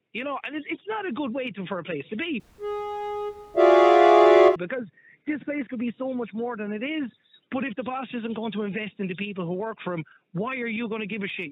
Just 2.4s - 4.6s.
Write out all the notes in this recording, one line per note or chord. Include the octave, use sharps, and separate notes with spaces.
G#4
F4 F#4 G#4 D5 E5 F5